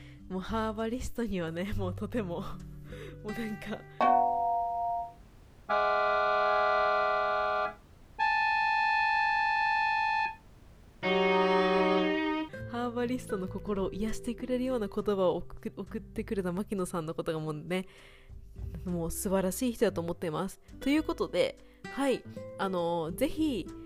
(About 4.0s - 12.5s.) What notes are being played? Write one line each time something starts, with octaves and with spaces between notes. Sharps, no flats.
B3 D4 F#4 F5 A#5
G#3 E5 F#5 G#5 D6 F6
G#5 A5
F#3 D#4 G4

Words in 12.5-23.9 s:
ハーバリストの心を癒してくれるような言葉を送ってくれた牧野さんのことがもうねもう素晴らしい人だと思っています。ということではいあのぜひ